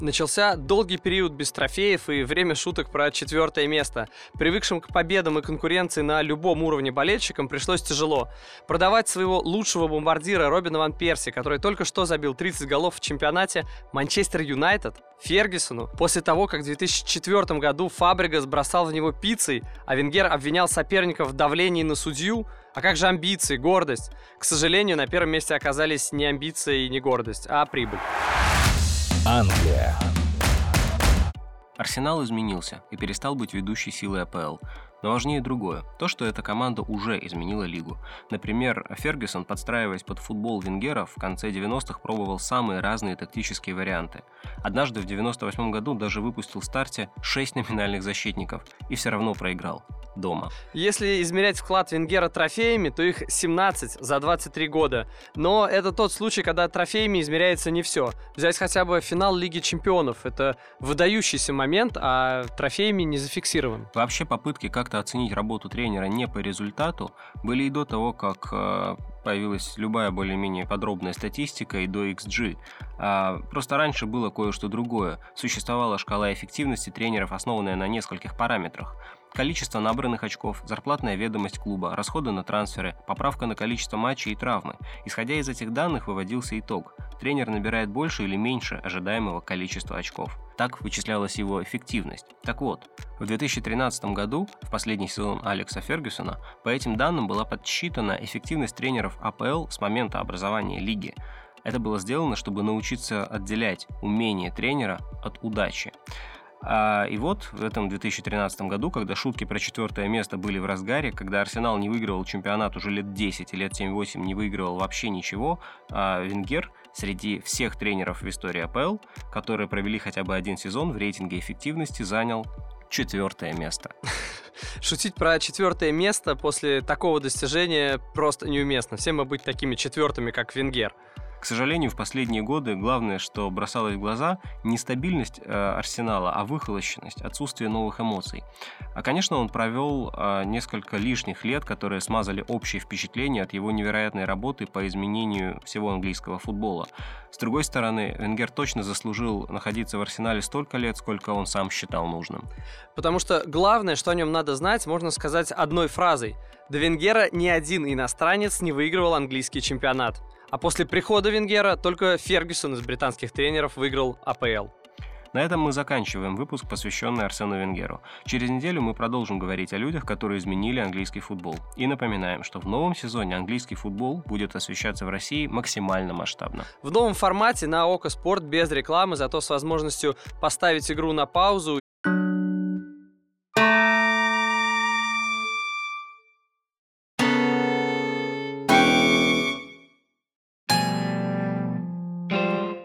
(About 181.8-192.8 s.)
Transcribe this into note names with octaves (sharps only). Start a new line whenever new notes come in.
F#3 D4 F#6
A3 A#5 D6
C#3 B3 A4 A#4 F#5
E1 C#4 E4 B4 G5 C#6 D6
B2 F3 G3 A3 G#5
G3 G#3 F4 C5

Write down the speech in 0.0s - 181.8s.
Начался долгий период без трофеев и время шуток про четвертое место. Привыкшим к победам и конкуренции на любом уровне болельщикам пришлось тяжело. Продавать своего лучшего бомбардира Робина Ван Перси, который только что забил 30 голов в чемпионате Манчестер Юнайтед, Фергюсону, после того, как в 2004 году Фабригас бросал в него пиццей, а Венгер обвинял соперников в давлении на судью, а как же амбиции, гордость? К сожалению, на первом месте оказались не амбиции и не гордость, а прибыль. Англия. Арсенал изменился и перестал быть ведущей силой АПЛ. Но важнее другое. То, что эта команда уже изменила лигу. Например, Фергюсон, подстраиваясь под футбол Венгера, в конце 90-х пробовал самые разные тактические варианты. Однажды в 98 году даже выпустил в старте 6 номинальных защитников и все равно проиграл дома. Если измерять вклад Венгера трофеями, то их 17 за 23 года. Но это тот случай, когда трофеями измеряется не все. Взять хотя бы финал Лиги Чемпионов. Это выдающийся момент, а трофеями не зафиксирован. Вообще попытки как-то оценить работу тренера не по результату были и до того, как э, появилась любая более-менее подробная статистика и до XG. А, просто раньше было кое-что другое. Существовала шкала эффективности тренеров, основанная на нескольких параметрах количество набранных очков, зарплатная ведомость клуба, расходы на трансферы, поправка на количество матчей и травмы. Исходя из этих данных выводился итог. Тренер набирает больше или меньше ожидаемого количества очков. Так вычислялась его эффективность. Так вот, в 2013 году, в последний сезон Алекса Фергюсона, по этим данным была подсчитана эффективность тренеров АПЛ с момента образования лиги. Это было сделано, чтобы научиться отделять умение тренера от удачи. А, и вот в этом 2013 году, когда шутки про четвертое место были в разгаре, когда Арсенал не выигрывал чемпионат уже лет 10 и лет 7-8 не выигрывал вообще ничего, а Венгер среди всех тренеров в истории АПЛ, которые провели хотя бы один сезон в рейтинге эффективности, занял четвертое место. Шутить про четвертое место после такого достижения просто неуместно. Всем мы быть такими четвертыми, как Венгер. К сожалению, в последние годы главное, что бросалось в глаза, не стабильность э, Арсенала, а выхолощенность, отсутствие новых эмоций. А, конечно, он провел э, несколько лишних лет, которые смазали общее впечатление от его невероятной работы по изменению всего английского футбола. С другой стороны, Венгер точно заслужил находиться в Арсенале столько лет, сколько он сам считал нужным. Потому что главное, что о нем надо знать, можно сказать одной фразой. До Венгера ни один иностранец не выигрывал английский чемпионат. А после прихода Венгера только Фергюсон из британских тренеров выиграл АПЛ. На этом мы заканчиваем выпуск, посвященный Арсену Венгеру. Через неделю мы продолжим говорить о людях, которые изменили английский футбол. И напоминаем, что в новом сезоне английский футбол будет освещаться в России максимально масштабно. В новом формате на Око Спорт без рекламы, зато с возможностью поставить игру на паузу